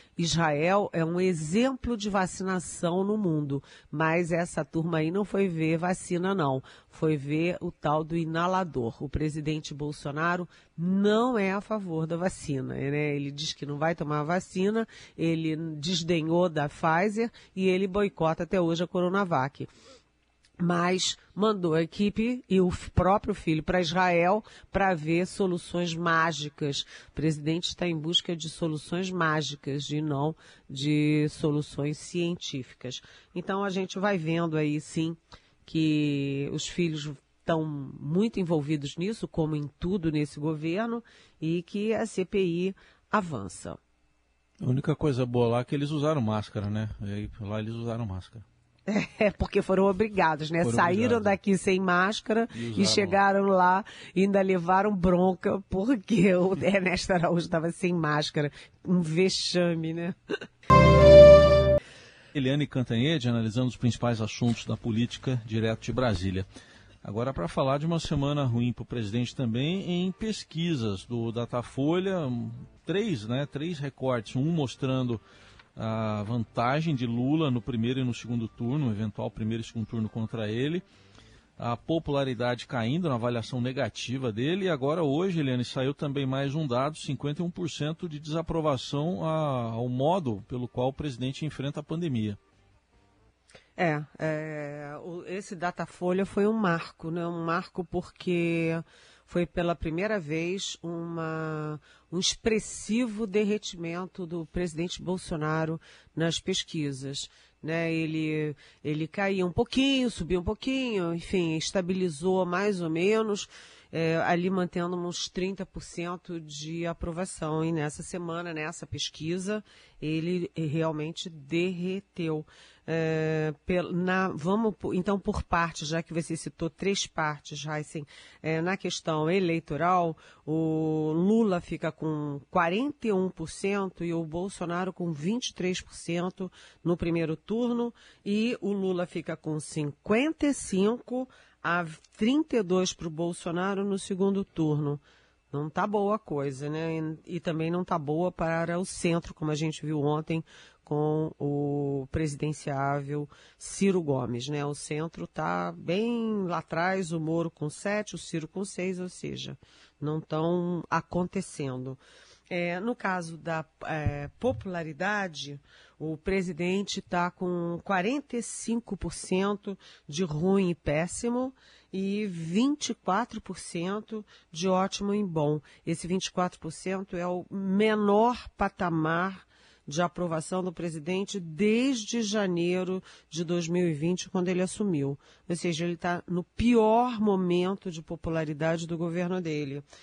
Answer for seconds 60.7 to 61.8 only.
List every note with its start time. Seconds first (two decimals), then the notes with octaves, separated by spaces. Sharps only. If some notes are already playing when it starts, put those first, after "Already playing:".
Already playing: D2 C3 E3 G3 C5
61.05 D5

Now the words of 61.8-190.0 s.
Eliane Cantanhede analisando os principais assuntos da política direto de Brasília. Agora para falar de uma semana ruim para o presidente também em pesquisas do Datafolha, três, né? Três recortes, um mostrando a vantagem de Lula no primeiro e no segundo turno, eventual primeiro e segundo turno contra ele, a popularidade caindo na avaliação negativa dele, e agora hoje, Eliane, saiu também mais um dado, 51% de desaprovação a, ao modo pelo qual o presidente enfrenta a pandemia. É, é esse Datafolha foi um marco, né? Um marco porque foi pela primeira vez uma, um expressivo derretimento do presidente Bolsonaro nas pesquisas. Né? Ele, ele caía um pouquinho, subia um pouquinho, enfim, estabilizou mais ou menos é, ali mantendo uns 30% de aprovação. E nessa semana, nessa pesquisa, ele realmente derreteu. É, na, vamos então por partes, já que você citou três partes, Heisen, é, na questão eleitoral, o Lula fica com 41% e o Bolsonaro com 23% no primeiro turno e o Lula fica com 55% a 32 para o Bolsonaro no segundo turno. Não está boa a coisa, né? E, e, também não está boa para o centro, como a gente viu ontem com o presidenciável Ciro Gomes, né? O centro está bem lá atrás, o Moro com sete, o Ciro com seis, ou seja, não estão acontecendo. É, no caso da é, popularidade, o presidente está com 45% de ruim e péssimo e 24% de ótimo e bom. Esse 24% é o menor patamar de aprovação do presidente desde janeiro de 2020, quando ele assumiu. Ou seja, ele está no pior momento de popularidade do governo dele.